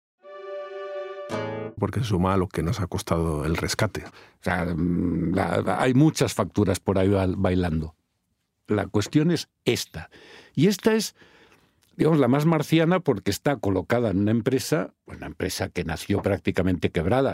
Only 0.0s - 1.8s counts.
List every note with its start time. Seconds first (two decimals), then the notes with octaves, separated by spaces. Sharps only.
0.24 F#4 G4 D5
1.29 E2 A2 G#3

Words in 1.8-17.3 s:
Porque se suma a lo que nos ha costado el rescate. O sea, mm, hay muchas facturas por ahí bailando. La cuestión es esta. Y esta es, digamos, la más marciana porque está colocada en una empresa, una empresa que nació prácticamente quebrada.